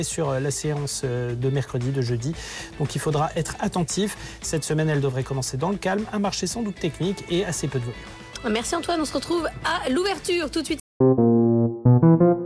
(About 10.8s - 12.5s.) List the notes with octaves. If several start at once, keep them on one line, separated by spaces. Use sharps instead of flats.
C3
A#2
B2
E3
F3